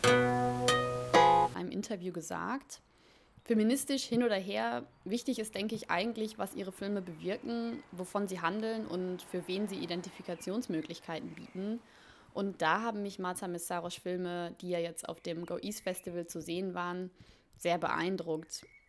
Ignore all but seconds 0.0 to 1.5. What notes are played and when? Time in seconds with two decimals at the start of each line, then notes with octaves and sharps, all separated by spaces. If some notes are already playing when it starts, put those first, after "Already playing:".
0.04 B2 B3
0.68 D#5
1.14 F3 G#4 B4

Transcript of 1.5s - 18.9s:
einem Interview gesagt. Feministisch hin oder her, wichtig ist, denke ich, eigentlich, was ihre Filme bewirken, wovon sie handeln und für wen sie Identifikationsmöglichkeiten bieten. Und da haben mich Marta Messarosch Filme, die ja jetzt auf dem Go East Festival zu sehen waren, sehr beeindruckt.